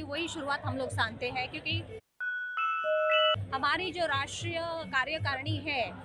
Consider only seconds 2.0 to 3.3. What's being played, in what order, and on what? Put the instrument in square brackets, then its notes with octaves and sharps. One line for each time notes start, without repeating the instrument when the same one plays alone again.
[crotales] F#6
E6 E7
[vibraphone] D#5
[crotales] B6 E7 F#7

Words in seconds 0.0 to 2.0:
है वही शुरुआत हम लोग जानते हैं, क्योंकि